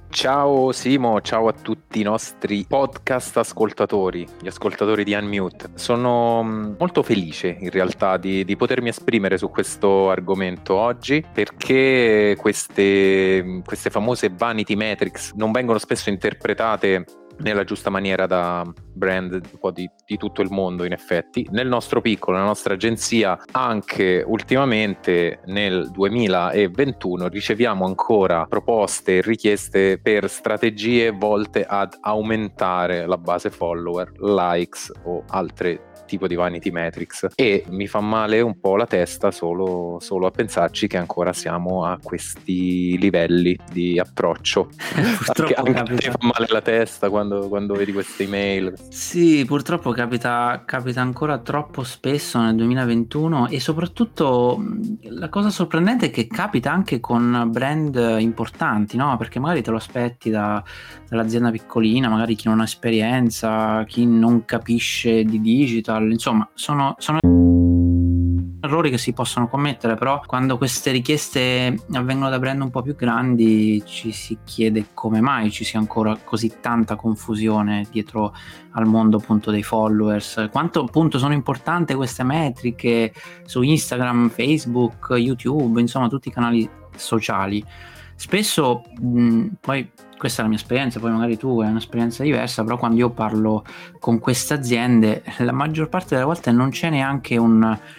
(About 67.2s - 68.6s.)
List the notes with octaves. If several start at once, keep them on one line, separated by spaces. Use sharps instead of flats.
F2